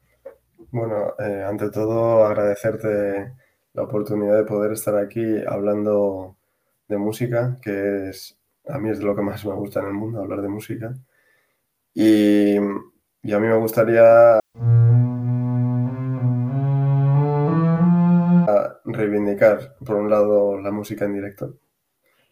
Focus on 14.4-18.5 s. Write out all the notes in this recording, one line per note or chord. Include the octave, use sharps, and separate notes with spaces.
A#2
B2
B2
C3
B2
C#3
D3
E3
F3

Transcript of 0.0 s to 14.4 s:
Bueno, eh, ante todo agradecerte la oportunidad de poder estar aquí hablando de música, que es a mí es de lo que más me gusta en el mundo, hablar de música. Y, y a mí me gustaría